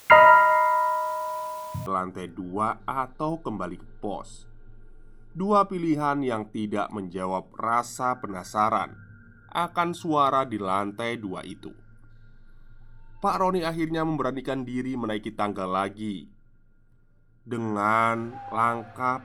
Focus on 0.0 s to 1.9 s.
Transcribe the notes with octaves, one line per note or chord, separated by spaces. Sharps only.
D#5 A#5 B5 F6 C7